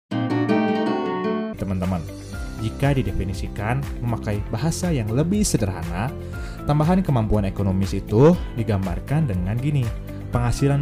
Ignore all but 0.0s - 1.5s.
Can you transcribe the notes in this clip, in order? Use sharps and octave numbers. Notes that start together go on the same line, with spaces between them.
A#2 C4 D#4
A#2 D4 F#4
A3 D#4 G4
A3
D#4
C3 D4 F#4
F#3
A3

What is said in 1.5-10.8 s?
teman-teman. Jika didefinisikan memakai bahasa yang lebih sederhana, tambahan kemampuan ekonomis itu digambarkan dengan gini: penghasilan